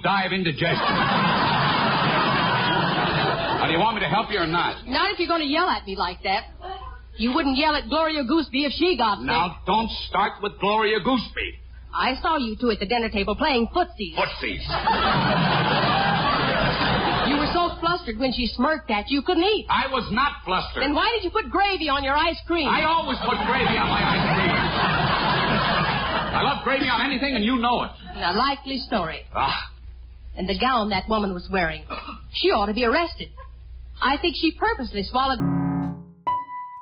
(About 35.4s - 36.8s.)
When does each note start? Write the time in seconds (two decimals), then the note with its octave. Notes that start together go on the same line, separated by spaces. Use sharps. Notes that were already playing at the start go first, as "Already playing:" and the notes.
Already playing: E2 C#3 F3
36.27 B5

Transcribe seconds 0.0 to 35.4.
die of indigestion. now, do you want me to help you or not? Not if you're going to yell at me like that. You wouldn't yell at Gloria Gooseby if she got sick. Now, don't start with Gloria Gooseby. I saw you two at the dinner table playing footsies. Footsies. You were so flustered when she smirked at you, you couldn't eat. I was not flustered. Then why did you put gravy on your ice cream? I always put gravy on my ice cream. I love gravy on anything, and you know it. A likely story. Ah, And the gown that woman was wearing. She ought to be arrested. I think she purposely swallowed